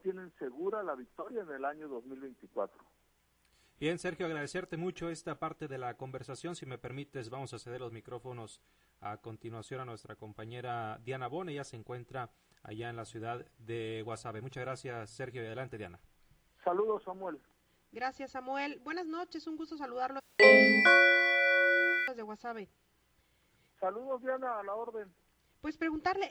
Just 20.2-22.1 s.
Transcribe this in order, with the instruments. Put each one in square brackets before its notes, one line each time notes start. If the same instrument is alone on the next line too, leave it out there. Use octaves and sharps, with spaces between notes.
[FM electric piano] G#3 A3 C4 [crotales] B6 D7
[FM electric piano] F4 C#5 [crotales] F#6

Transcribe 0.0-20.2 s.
tienen segura la victoria en el año 2024. Bien, Sergio, agradecerte mucho esta parte de la conversación. Si me permites, vamos a ceder los micrófonos a continuación a nuestra compañera Diana Bon. Ella se encuentra allá en la ciudad de Guasave. Muchas gracias, Sergio. Y adelante, Diana. Saludos, Samuel. Gracias, Samuel. Buenas noches, un gusto saludarlo